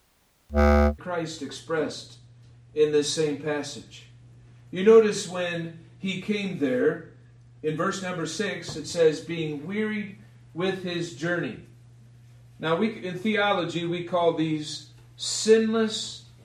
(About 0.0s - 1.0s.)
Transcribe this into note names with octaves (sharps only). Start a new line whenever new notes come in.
D2